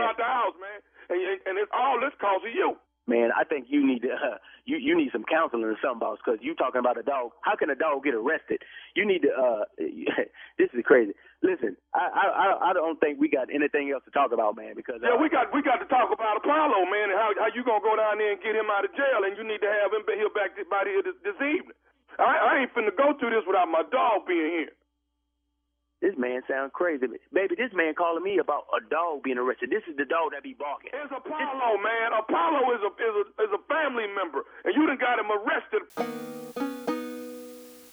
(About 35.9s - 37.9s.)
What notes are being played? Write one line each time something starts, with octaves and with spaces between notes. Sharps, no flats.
D#3 A#3 B3 F#5
B3 C#4
B3 D#4